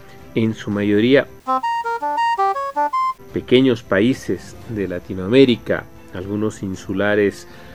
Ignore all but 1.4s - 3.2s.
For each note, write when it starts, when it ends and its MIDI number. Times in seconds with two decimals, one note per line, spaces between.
1.47 1.57 60
1.63 1.81 82
1.84 1.97 70
2.02 2.16 62
2.17 2.34 82
2.38 2.52 67
2.55 2.70 73
2.76 2.87 62
2.93 3.10 84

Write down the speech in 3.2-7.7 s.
pequeños países de Latinoamérica, algunos insulares